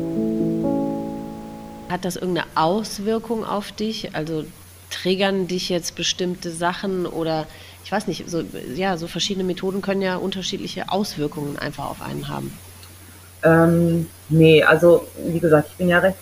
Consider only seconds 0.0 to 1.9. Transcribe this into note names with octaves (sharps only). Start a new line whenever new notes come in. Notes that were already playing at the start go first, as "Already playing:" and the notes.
Already playing: E3 C#4 E4
A3
E3
C#4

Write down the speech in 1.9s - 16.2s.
hat das irgendeine Auswirkung auf dich? Also triggern dich jetzt bestimmte Sachen oder ich weiß nicht, so, ja, so verschiedene Methoden können ja unterschiedliche Auswirkungen einfach auf einen haben. Ähm, nee, also wie gesagt, ich bin ja recht